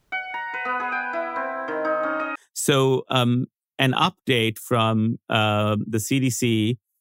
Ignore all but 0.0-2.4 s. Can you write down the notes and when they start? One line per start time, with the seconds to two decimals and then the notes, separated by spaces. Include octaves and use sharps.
0.12 F#5
0.34 A#5
0.54 B4
0.65 B3
0.80 G#4
0.92 G5
1.13 E4
1.36 C4
1.68 D#3
1.85 D#4
2.03 C#4
2.20 D#5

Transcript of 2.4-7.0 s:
So um, an update from uh, the CDC